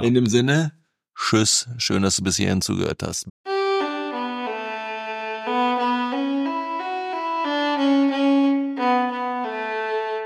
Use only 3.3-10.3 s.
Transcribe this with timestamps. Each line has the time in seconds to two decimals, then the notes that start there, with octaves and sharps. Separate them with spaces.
3.47 G4
3.81 D4
4.13 B3
4.46 A3
5.46 B3
5.79 B3
6.12 C#4
6.45 E4
6.80 F#4
7.13 E4
7.45 D4
7.78 C#4
8.11 C#4
8.78 B3
9.11 B3
9.44 A3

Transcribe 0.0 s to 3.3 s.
In dem Sinne, tschüss. Schön, dass du bis hierhin zugehört hast.